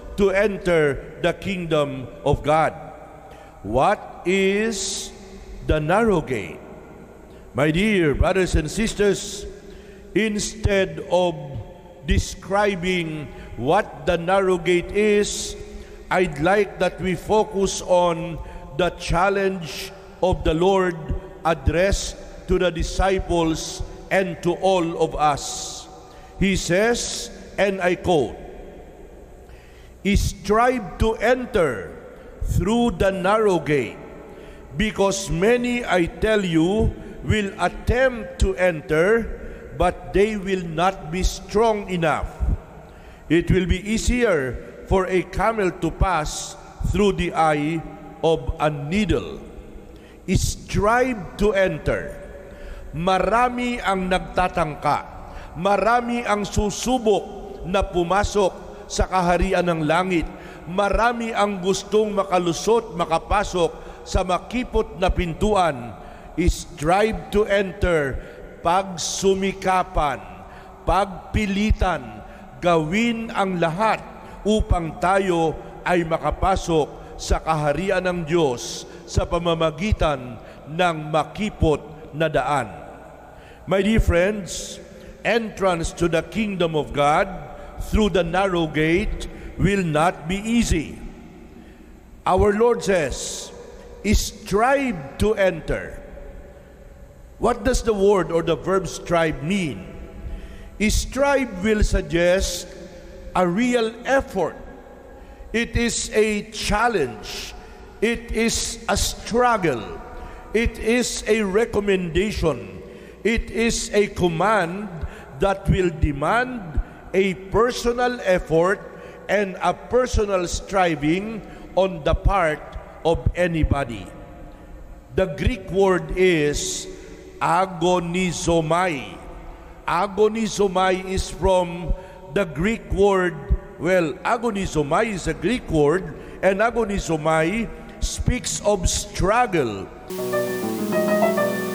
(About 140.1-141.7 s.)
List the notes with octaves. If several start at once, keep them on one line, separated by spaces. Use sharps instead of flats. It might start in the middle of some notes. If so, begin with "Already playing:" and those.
Already playing: F#3
B2
B2 D5
F#3
A2
G#3
F3 D#5
G#3 D#5
F#3 E5
B2 D5
F#3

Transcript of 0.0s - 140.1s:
to enter the kingdom of God. What is the narrow gate? My dear brothers and sisters, instead of describing what the narrow gate is, I'd like that we focus on the challenge of the Lord addressed to the disciples and to all of us. He says, and I quote, Strive to enter through the narrow gate, because many, I tell you, will attempt to enter, but they will not be strong enough. It will be easier for a camel to pass through the eye of a needle strive to enter. Marami ang nagtatangka. Marami ang susubok na pumasok sa kaharian ng langit. Marami ang gustong makalusot, makapasok sa makipot na pintuan. Strive to enter. Pagsumikapan, pagpilitan, gawin ang lahat upang tayo ay makapasok sa kaharian ng Diyos sa pamamagitan ng makipot na daan. My dear friends, entrance to the kingdom of God through the narrow gate will not be easy. Our Lord says, strive to enter. What does the word or the verb strive mean? Strive will suggest a real effort. It is a challenge. It is a struggle. It is a recommendation. It is a command that will demand a personal effort and a personal striving on the part of anybody. The Greek word is agonizomai. Agonizomai is from the Greek word, well, agonizomai is a Greek word, and agonizomai speaks of struggle